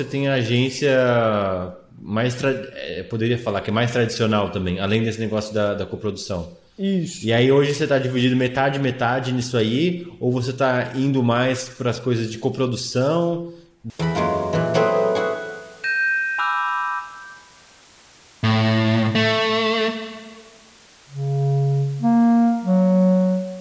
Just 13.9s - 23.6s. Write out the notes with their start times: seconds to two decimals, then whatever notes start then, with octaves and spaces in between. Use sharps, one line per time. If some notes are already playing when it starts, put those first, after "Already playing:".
13.99 E2 B5
14.15 F#2 G#3 A#3 F4
14.53 A#2 E3
14.74 F#3 A3 B3 C4 G#4 B4
15.15 E4 F#4 G#4
15.84 G6 A#6 D#7 E7
16.38 G#5 B5 D6 E6 F#6
18.44 A2
19.15 A3
21.09 C#3
22.02 A#3
22.64 F#3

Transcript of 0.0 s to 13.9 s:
tem agência mais, tra... É, poderia falar que é mais tradicional também, além desse negócio da, da coprodução. Isso. E aí hoje você está dividido metade metade nisso aí, ou você está indo mais para as coisas de coprodução?